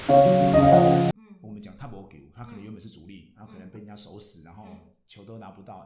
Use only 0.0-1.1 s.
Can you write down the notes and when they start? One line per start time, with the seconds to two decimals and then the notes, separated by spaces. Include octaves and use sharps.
0.09 C#3 C#5 F5
0.25 F#3
0.40 C#3
0.54 C#3 D#5
0.63 F5
0.71 F3 D#5 F#5
0.88 C#3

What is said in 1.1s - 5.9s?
嗯我们讲他不给，他可能嗯原本是主力，然后可能被人家守死，然后嗯球都拿不到。